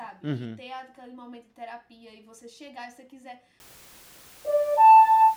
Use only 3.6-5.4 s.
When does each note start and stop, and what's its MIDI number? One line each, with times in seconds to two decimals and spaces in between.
4.46 4.74 74
4.78 5.27 81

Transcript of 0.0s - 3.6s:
sabe? Uhum. E ter aquele momento de terapia e você chegar e você quiser.